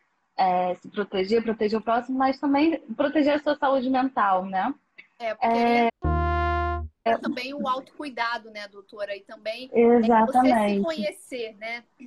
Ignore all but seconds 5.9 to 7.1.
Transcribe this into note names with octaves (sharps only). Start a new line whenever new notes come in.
D#2 F4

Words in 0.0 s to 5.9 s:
é, se proteger, proteger o próximo, mas também proteger a sua saúde mental, né? É, porque é...